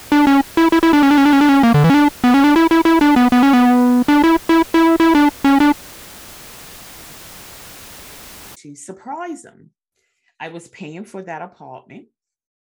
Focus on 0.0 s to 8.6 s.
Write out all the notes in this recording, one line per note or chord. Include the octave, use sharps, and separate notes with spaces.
D4
C#4
E4
E4
E4
D4
C#4
D4
C#4
D4
C#4
D4
C#4
A#3
D3
E3
C#4
D4
B3
C#4
D4
E4
E4
E4
D4
B3
B3
C#4
B3
D4
E4
E4
E4
E4
D4
C#4
D4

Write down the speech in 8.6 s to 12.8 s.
to surprise them. I was paying for that apartment